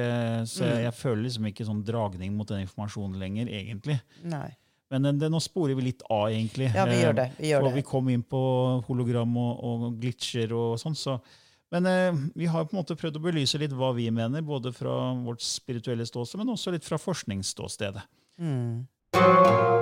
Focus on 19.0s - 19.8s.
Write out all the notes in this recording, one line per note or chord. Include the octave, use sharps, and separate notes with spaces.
F3 F#3 F#4
A#2 F4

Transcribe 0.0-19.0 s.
eh, Så jeg, jeg føler liksom ikke sånn dragning mot den informasjonen lenger, egentlig. Nei. Men eh, det, nå sporer vi litt av, egentlig. Ja, vi gjør det, vi gjør For vi kom inn på hologram og, og glitcher og sånn. Så. Men eh, vi har på en måte prøvd å belyse litt hva vi mener, både fra vårt spirituelle ståsted, men også litt fra forskningsståstedet. Mm.